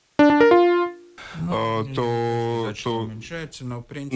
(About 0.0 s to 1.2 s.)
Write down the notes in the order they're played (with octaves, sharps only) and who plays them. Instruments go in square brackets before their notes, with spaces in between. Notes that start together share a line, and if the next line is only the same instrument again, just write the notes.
[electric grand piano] D4
D4
A#4
F4